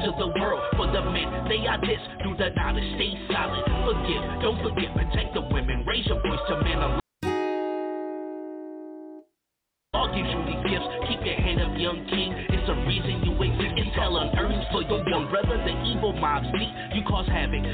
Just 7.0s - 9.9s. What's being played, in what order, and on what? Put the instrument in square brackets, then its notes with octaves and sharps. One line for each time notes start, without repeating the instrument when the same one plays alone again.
[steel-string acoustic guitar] D#4 F#4 G#4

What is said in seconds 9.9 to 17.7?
law gives you these gifts. Keep your head up, young king. It's a reason you exist. It's hell on earth for your young brother. The evil mobs meet. You cause havoc